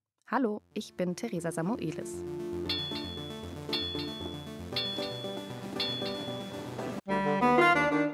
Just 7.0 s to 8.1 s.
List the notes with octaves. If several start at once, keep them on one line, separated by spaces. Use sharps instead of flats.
D2 G3
D3
D#2 B3
D#3 F4
D#2 D4
D#3 D4